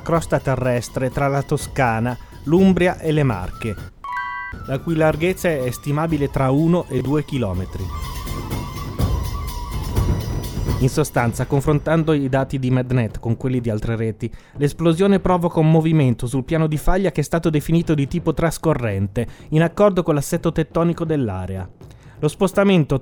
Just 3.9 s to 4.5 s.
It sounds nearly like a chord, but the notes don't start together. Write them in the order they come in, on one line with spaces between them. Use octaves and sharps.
C#6 B5 B6 G6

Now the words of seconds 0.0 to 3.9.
crosta terrestre tra la Toscana, l'Umbria e le Marche,